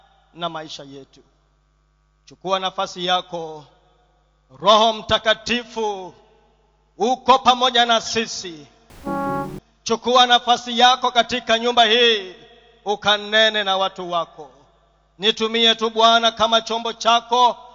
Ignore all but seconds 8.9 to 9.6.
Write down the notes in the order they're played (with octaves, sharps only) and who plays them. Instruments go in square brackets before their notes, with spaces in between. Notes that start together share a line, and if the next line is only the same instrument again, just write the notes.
[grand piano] E3 G3 [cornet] C#4
[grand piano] D3 F#3